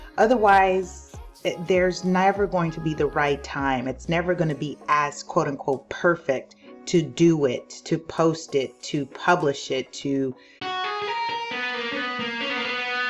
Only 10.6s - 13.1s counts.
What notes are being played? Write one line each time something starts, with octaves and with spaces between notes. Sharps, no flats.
F#4
G#4
G#4
A#4
A#4
B3
A#3
C#4
B3
A#3
C#4
B3
A#3
B3